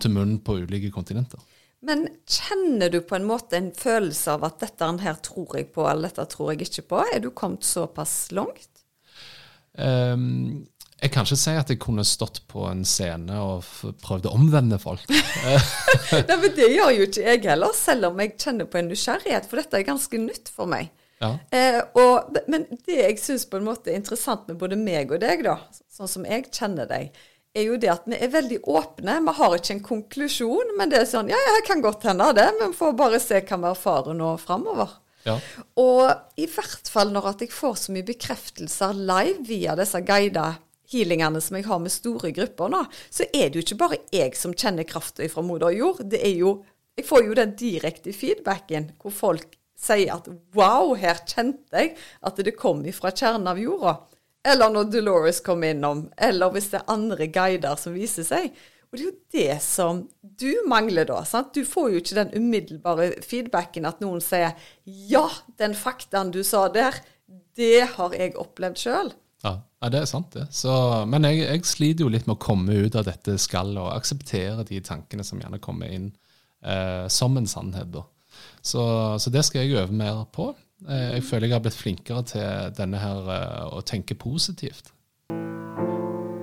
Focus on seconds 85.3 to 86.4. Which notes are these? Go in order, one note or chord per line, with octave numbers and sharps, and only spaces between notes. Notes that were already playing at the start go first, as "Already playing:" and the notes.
Already playing: A2 E3
A2 F3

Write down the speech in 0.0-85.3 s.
til munn på ulike kontinenter. Men kjenner du på en måte en følelse av at dette her tror jeg på, eller dette tror jeg ikke på? Er du kommet såpass langt? Um, jeg kan ikke si at jeg kunne stått på en scene og prøvd å omvende folk. Nei, men Det gjør jo ikke jeg heller, selv om jeg kjenner på en nysgjerrighet, for dette er ganske nytt for meg. Ja. Eh, og, men det jeg syns på en måte er interessant med både meg og deg, da, sånn som jeg kjenner deg, er jo det at vi er veldig åpne. Vi har ikke en konklusjon, men det er sånn Ja, ja, kan godt hende det, men vi får bare se hva vi erfarer nå framover. Ja. Og i hvert fall når at jeg får så mye bekreftelser live via disse guider healingene som jeg har med store grupper nå, så er det jo ikke bare jeg som kjenner krafta fra moder jord. Det er jo Jeg får jo den direkte feedbacken hvor folk sier at wow, her kjente jeg at det kom ifra kjernen av jorda. Eller når Dolores kom innom, eller hvis det er andre guider som viser seg. Og det er jo det som du mangler da. sant? Du får jo ikke den umiddelbare feedbacken at noen sier ja, den faktaen du sa der, det har jeg opplevd sjøl. Ja, det er sant, det. Så, men jeg, jeg, sliter jo litt med å komme ut av dette skallet og akseptere de tankene som gjerne kommer inn eh, som en sannhet. da. Så, så, det skal jeg øve mer på. Eh, jeg føler jeg har blitt flinkere til denne her eh, å tenke positivt.